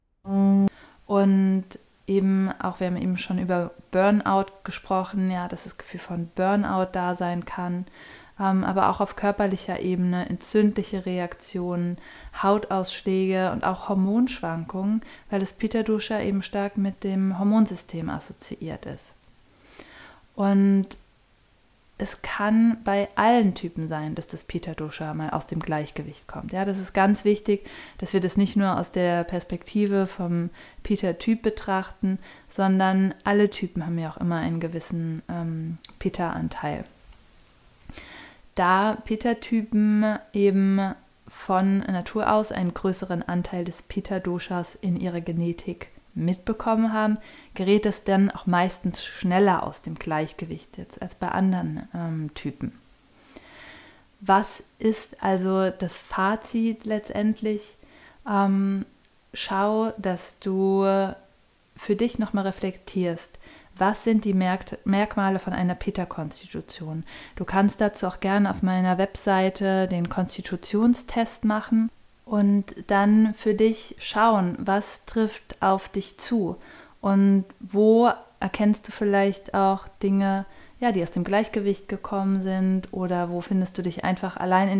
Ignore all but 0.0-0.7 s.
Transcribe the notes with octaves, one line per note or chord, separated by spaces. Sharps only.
G3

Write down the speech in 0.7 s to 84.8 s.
Und eben auch, wir haben eben schon über Burnout gesprochen, ja, dass das Gefühl von Burnout da sein kann aber auch auf körperlicher Ebene entzündliche Reaktionen, Hautausschläge und auch Hormonschwankungen, weil das Pitta Dosha eben stark mit dem Hormonsystem assoziiert ist. Und es kann bei allen Typen sein, dass das Pitta Dosha mal aus dem Gleichgewicht kommt. Ja, das ist ganz wichtig, dass wir das nicht nur aus der Perspektive vom Pitta Typ betrachten, sondern alle Typen haben ja auch immer einen gewissen ähm, Pitta Anteil da Peter-Typen eben von Natur aus einen größeren Anteil des Pitta-Doshas in ihrer Genetik mitbekommen haben, gerät es dann auch meistens schneller aus dem Gleichgewicht jetzt als bei anderen ähm, Typen. Was ist also das Fazit letztendlich? Ähm, schau, dass du für dich nochmal reflektierst. Was sind die Merk Merkmale von einer Pitta-Konstitution? Du kannst dazu auch gerne auf meiner Webseite den Konstitutionstest machen und dann für dich schauen, was trifft auf dich zu und wo erkennst du vielleicht auch Dinge, ja, die aus dem Gleichgewicht gekommen sind oder wo findest du dich einfach allein in